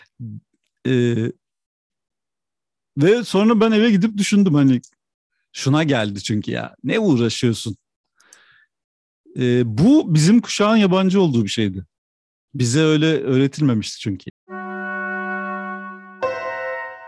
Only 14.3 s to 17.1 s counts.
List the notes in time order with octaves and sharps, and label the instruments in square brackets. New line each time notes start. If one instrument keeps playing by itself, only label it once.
[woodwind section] G3 F#4
[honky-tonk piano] C5 [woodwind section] E5 F#5 A#5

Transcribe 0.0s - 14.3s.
e, ve sonra ben eve gidip düşündüm hani şuna geldi çünkü ya ne uğraşıyorsun? E, bu bizim kuşağın yabancı olduğu bir şeydi. Bize öyle öğretilmemişti çünkü.